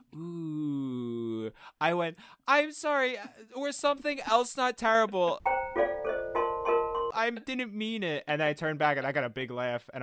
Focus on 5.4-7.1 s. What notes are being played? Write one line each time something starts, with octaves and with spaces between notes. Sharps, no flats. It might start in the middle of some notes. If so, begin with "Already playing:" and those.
C5 G5 A#5
F4 A4 D5 F5
A4 C5 D#5
F4 A#4 D#5 A5 C6
F4 A#4 D#5 A5 C6
C6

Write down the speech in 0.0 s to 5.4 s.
"Ooh." I went, "I'm sorry, uh, or something else not terrible.